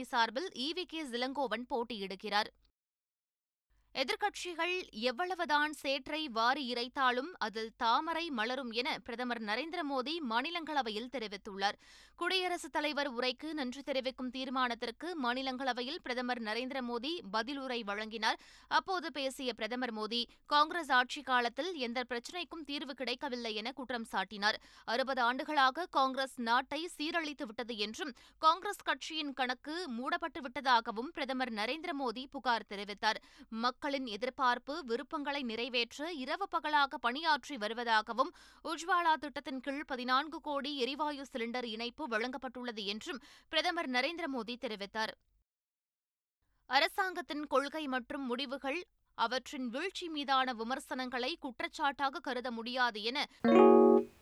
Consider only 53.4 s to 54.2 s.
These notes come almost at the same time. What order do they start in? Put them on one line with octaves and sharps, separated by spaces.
A#3 C#5 E4 F#4 G#4